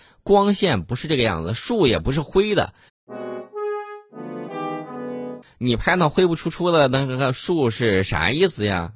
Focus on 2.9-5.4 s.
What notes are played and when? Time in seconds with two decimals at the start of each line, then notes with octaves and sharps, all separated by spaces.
3.09 B2 G3 G#3 C4 F#4
3.54 G#4
4.13 D3 F3 F#3 A3 B3
4.48 D#3 E3 G#3 B3 G4
4.84 F#2 D3 G#3 B3